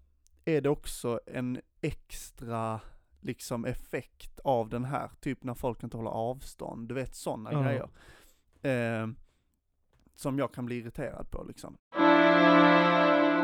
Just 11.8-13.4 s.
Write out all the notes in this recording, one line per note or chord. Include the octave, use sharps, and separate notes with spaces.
F3 D4 E4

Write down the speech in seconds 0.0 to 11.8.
är det också en extra liksom effekt av den här, typ när folk inte håller avstånd, du vet sådana Ja. grejer. Eh, som jag kan bli irriterad på liksom.